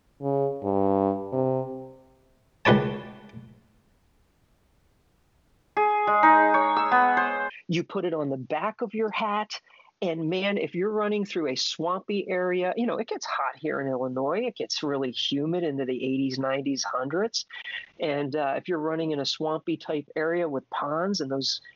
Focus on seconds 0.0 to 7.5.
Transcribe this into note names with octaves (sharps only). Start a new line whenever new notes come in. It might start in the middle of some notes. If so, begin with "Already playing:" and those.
C#3
G2
C3
C#2 D#3 B4 C#5 A5
G#4
G#3
D#4
C#5
E6
B3
C5